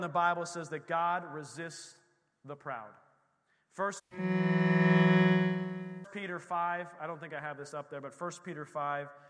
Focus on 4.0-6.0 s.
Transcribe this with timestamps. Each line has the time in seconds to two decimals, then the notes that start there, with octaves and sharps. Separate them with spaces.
4.15 E3 F#3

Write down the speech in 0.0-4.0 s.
the Bible says that God resists the proud. 1